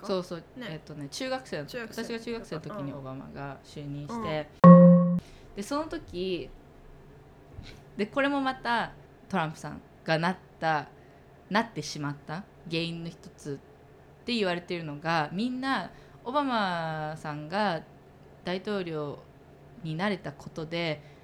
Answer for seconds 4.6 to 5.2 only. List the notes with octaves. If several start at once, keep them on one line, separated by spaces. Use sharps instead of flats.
F3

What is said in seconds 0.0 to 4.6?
そうそう、ね。えっとね中学生の時私が中学生の時にうん。オバマが就任して、うん。